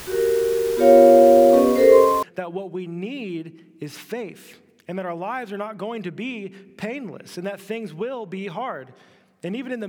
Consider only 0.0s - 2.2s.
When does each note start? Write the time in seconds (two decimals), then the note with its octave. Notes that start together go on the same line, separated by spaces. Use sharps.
0.07 F#4 G4 A#4
0.77 B3 F4 G4 A#4 C#5 F5
1.53 B3 C#4 G4 B4 D#5
1.76 G4 A4 A#4 C5
1.88 C#4 D#5 C6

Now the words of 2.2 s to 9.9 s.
that what we need is faith and that our lives are not going to be painless and that things will be hard. And even in the